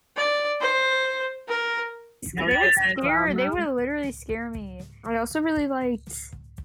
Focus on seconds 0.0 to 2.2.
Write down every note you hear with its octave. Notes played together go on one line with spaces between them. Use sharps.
D5
C5
A#4